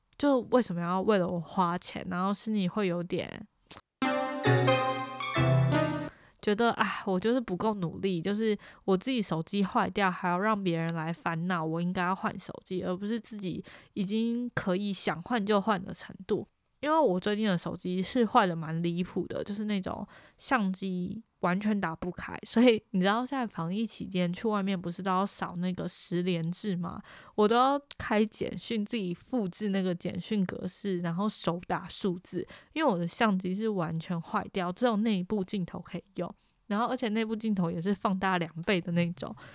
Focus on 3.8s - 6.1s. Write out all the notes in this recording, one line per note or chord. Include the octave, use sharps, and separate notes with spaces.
C4 D4
B2 C#4 F#4 G#4 A6 A#6
C5 G5 C6 D#6
C#6 D6
E2 C3 E3 E5 A6
D4 D#4